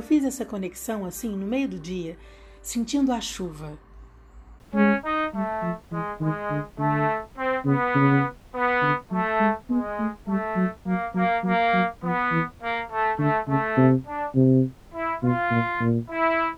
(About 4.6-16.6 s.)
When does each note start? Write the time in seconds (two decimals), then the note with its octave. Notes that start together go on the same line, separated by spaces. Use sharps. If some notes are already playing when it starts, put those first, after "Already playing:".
4.74 G#3 C#4
5.04 D#4
5.33 G3 A3
5.62 F3
5.91 E3 G#3
6.20 D#3 G#3
6.50 D3
6.78 D3 A3
7.36 C4
7.65 C#3 B3
7.95 C#3
8.53 B3
8.82 D3
9.11 F#3 A3
9.40 G#3
9.70 G#3 B3
9.99 A3
10.27 G3 A3
10.56 F#3
10.86 F#3 A#3
11.14 F#3 A#3
11.43 F#3 A#3
11.73 F#3
12.02 F3 B3
12.31 E3
12.61 A#3
12.90 A3
13.18 D3 A3
13.47 C#3 A3
13.77 C3
14.06 D4
14.35 C3
14.93 E4
15.23 B2 F4
15.51 A#2
15.80 A#2
16.09 E4